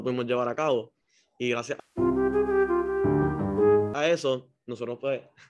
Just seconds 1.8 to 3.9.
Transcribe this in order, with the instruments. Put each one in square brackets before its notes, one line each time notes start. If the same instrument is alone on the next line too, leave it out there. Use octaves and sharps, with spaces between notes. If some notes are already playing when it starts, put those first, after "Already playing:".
[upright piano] C2 C3 [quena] F4
[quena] G4
G#4
G#4
G4
F4
G4
[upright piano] D2 D3
D#2 D#3
G2 G3
[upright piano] G#2 G#3 [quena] G#4